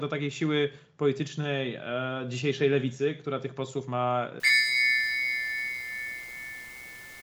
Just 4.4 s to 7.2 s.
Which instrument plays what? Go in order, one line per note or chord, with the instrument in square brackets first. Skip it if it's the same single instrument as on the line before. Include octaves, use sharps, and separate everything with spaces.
[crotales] A6 C7 C#7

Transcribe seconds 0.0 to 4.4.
do takiej siły politycznej dzisiejszej lewicy, która tych posłów ma